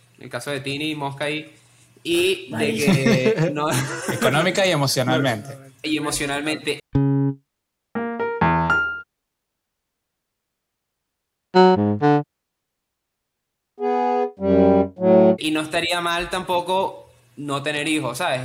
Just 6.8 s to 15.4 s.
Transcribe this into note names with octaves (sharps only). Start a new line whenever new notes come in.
C#3
A#3
A#4
E2
F6
F#3
G#2
D3
B3 G#4
F#2 G3
A2 F#3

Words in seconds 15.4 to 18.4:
Y no estaría mal tampoco no tener hijos, ¿sabes?